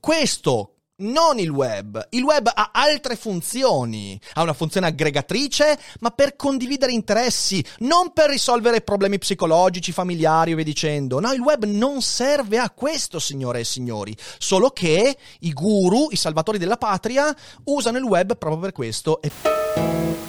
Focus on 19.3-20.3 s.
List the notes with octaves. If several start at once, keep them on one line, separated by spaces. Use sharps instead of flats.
A4 D#5 E5
D2 E3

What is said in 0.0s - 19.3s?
Questo non il web. Il web ha altre funzioni. Ha una funzione aggregatrice, ma per condividere interessi, non per risolvere problemi psicologici, familiari o via dicendo. No, il web non serve a questo, signore e signori. Solo che i guru, i salvatori della patria, usano il web proprio per questo e